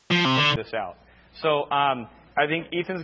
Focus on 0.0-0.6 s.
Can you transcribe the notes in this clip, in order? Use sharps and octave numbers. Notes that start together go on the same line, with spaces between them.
F3
C3
D3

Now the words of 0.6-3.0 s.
this out? So um, I think Ethan's